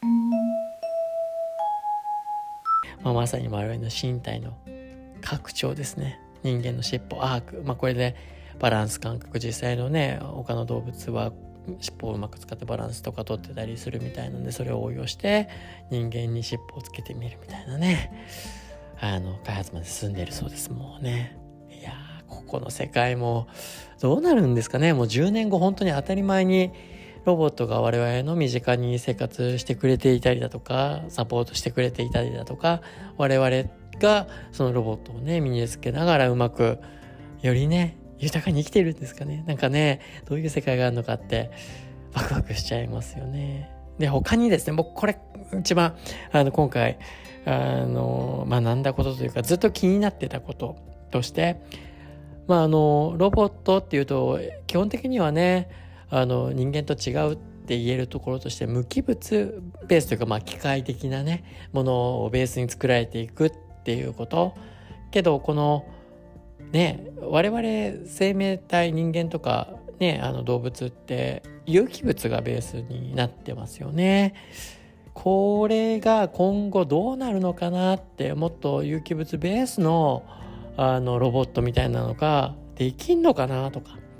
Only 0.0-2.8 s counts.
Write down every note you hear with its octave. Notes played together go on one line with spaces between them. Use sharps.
A#3
E5
E5
G#5
E6